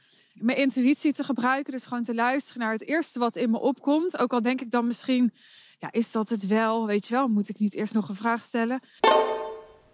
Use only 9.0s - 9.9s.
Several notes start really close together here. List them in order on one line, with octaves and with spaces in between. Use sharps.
A4 C5 D#5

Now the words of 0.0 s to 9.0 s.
Mijn intuïtie te gebruiken. Dus gewoon te luisteren naar het eerste wat in me opkomt. Ook al denk ik dan misschien, ja, is dat het wel? Weet je wel, moet ik niet eerst nog een vraag stellen?